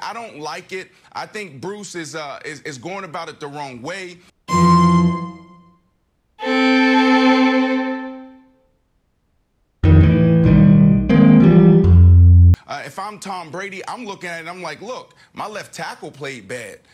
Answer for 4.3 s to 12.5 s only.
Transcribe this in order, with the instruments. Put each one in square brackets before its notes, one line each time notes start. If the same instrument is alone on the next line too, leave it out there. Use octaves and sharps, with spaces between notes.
[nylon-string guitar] F2 E3 F3 [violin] C6
[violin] C4 A4
[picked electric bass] F2 D#3
A2 E3
B1 A2 D#3 G3
D#3 G#3 A#3 C4
E3 F3 G3
F2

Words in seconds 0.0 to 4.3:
I don't like it. I think Bruce is, uh, is, is, going about it the wrong way.